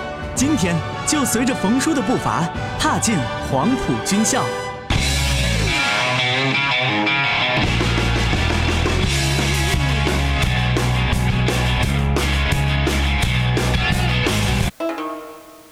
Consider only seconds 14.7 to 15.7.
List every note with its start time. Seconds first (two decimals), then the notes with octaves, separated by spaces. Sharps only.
14.80 E4
14.89 C#3
14.98 D#3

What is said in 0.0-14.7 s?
今天就随着冯叔的步伐，踏进黄埔军校。